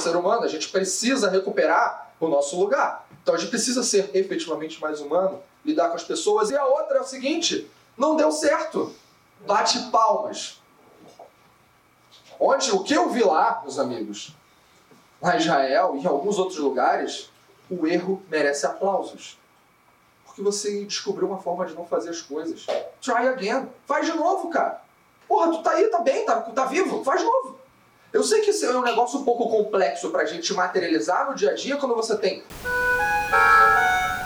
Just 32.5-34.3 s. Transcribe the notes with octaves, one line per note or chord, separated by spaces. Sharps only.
B4
G#5
A4 A#4 C#5 G5
F#5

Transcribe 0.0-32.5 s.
ser humano, a gente precisa recuperar o nosso lugar. Então a gente precisa ser efetivamente mais humano lidar com as pessoas. E a outra é o seguinte: não deu certo. Bate palmas. Onde o que eu vi lá, meus amigos, em Israel e em alguns outros lugares, o erro merece aplausos. Porque você descobriu uma forma de não fazer as coisas. Try again. Faz de novo, cara. Porra, tu tá aí, tá bem, tá, tá vivo, faz de novo. Eu sei que isso é um negócio um pouco complexo pra gente materializar no dia a dia quando você tem